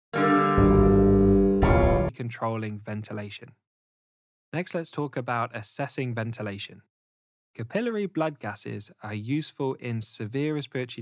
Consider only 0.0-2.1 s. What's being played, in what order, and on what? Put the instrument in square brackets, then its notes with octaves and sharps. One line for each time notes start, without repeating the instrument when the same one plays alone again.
[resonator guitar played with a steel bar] D3 G3 A#3
[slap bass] G#1 [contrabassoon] G2
[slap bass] D1 B1 D3 [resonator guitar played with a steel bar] G3 F4 C#5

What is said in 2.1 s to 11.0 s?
controlling ventilation. Next, let's talk about assessing ventilation. Capillary blood gases are useful in severe respiratory